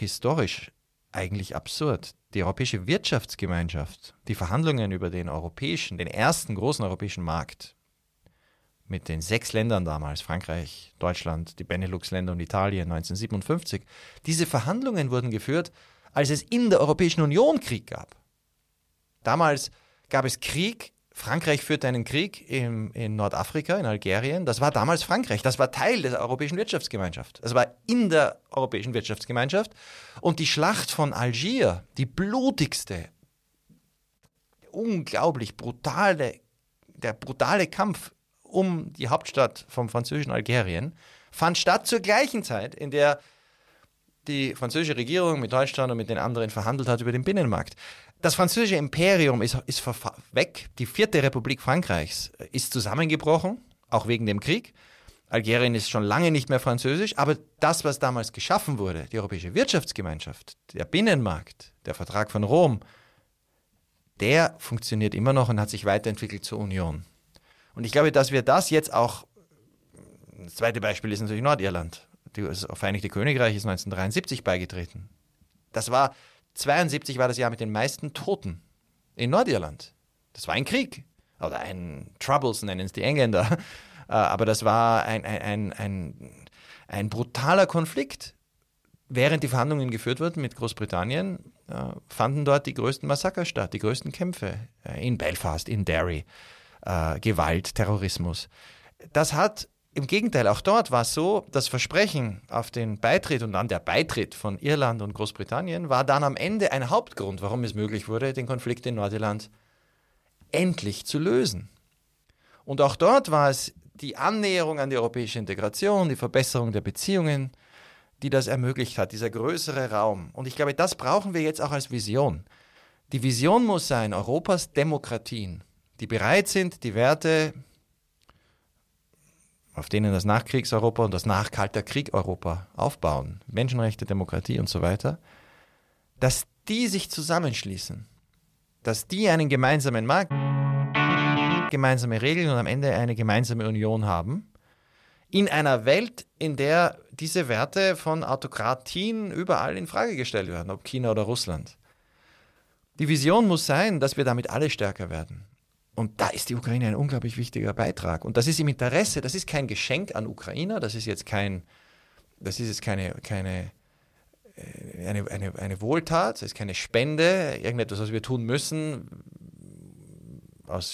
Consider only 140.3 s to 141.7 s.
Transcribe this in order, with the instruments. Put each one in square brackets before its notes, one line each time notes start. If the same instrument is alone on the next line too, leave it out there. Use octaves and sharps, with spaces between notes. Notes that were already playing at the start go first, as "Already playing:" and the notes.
Already playing: [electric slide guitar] C#3 [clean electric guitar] A3 F#4
[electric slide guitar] D3 [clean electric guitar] A3 D4 F#4
[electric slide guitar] F3
D3
D3
F3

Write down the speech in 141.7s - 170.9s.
gemeinsame Regeln und am Ende eine gemeinsame Union haben, in einer Welt, in der diese Werte von Autokratien überall in Frage gestellt werden, ob China oder Russland. Die Vision muss sein, dass wir damit alle stärker werden. Und da ist die Ukraine ein unglaublich wichtiger Beitrag. Und das ist im Interesse, das ist kein Geschenk an Ukrainer, das ist jetzt kein, das ist jetzt keine, keine, äh, eine, eine, eine Wohltat, das ist keine Spende, irgendetwas, was wir tun müssen aus